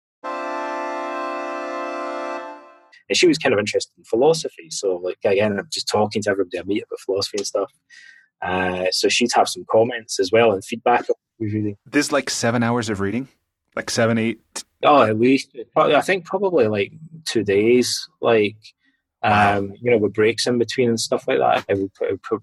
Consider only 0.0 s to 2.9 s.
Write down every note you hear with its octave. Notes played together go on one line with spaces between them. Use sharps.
C4 D4 F4 C5 E5 A5